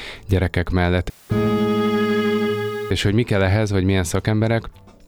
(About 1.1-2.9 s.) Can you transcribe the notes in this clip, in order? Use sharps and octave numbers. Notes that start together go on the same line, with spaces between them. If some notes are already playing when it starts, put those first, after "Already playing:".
A2 G#3 G#4